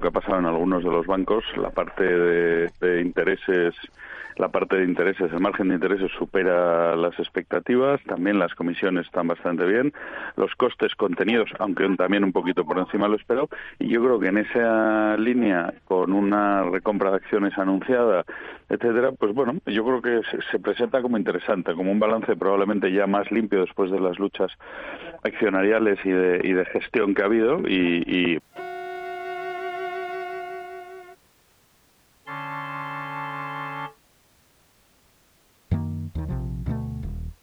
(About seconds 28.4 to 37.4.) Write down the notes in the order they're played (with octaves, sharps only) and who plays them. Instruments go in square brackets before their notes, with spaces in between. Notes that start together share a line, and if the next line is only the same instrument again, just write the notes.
[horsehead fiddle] F#4 F5
[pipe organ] D3 C#4 A5 C6
[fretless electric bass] F#2 D#3 A#3
D#2 D#3
A#1 C3 F3
D2 B2 G#3 A3
D#1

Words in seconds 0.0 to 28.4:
que ha pasado en algunos de los bancos, la parte de, de intereses la parte de intereses, el margen de intereses supera las expectativas, también las comisiones están bastante bien, los costes contenidos, aunque también un poquito por encima lo esperado, y yo creo que en esa línea, con una recompra de acciones anunciada, etcétera, pues bueno, yo creo que se, presenta como interesante, como un balance probablemente ya más limpio después de las luchas accionariales y de, y de gestión que ha habido y,